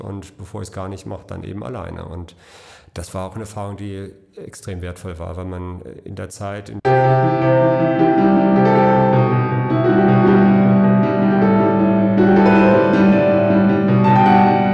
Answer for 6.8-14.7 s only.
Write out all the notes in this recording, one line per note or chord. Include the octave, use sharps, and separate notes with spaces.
C3 G4
C3
E3
C3
E3
E3
E3 G4
G3
G3
C3 G4
A4
C3 G4
C3
B2
B2
B2
B2 E4
G3 F#4
G4
B2
F#4
G3 G4
G3
B2
B2
G3
G3
G4
A2 A4
G3
A2
A2
G3 F#4
G4
A2 A4
B4
A2 C5
G3
G3
G3 D5
A2
G3
G3
B2
B2 A5
G5
G3 F#5
G3